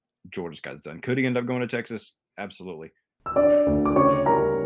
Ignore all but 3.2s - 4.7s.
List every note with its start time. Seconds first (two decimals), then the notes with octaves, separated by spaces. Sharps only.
3.26 E6
3.36 D4 D5 D6
3.66 D2
3.85 D6
3.96 C#3 C#5 C#6
4.26 G3 A#4 A#5